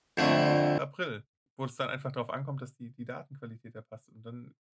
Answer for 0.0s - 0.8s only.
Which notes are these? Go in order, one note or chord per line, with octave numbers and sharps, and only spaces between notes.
F2 D3 A3